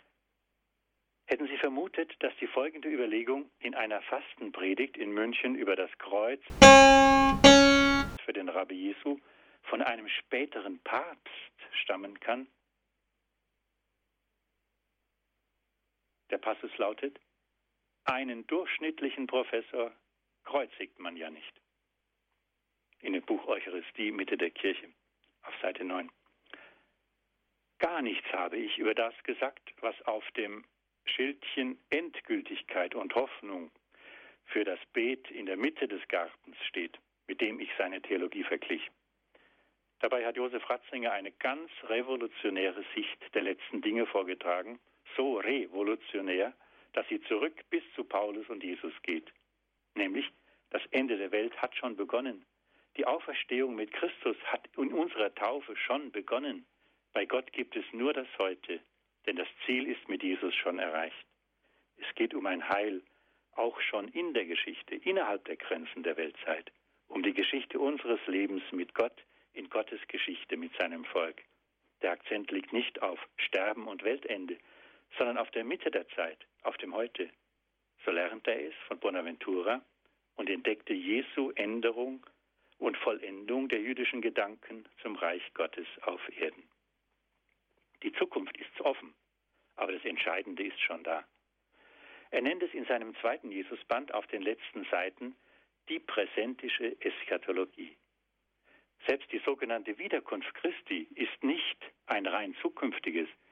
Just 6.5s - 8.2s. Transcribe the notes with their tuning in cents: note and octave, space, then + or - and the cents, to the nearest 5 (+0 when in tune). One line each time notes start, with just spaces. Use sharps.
C#4 -35
C#4 +5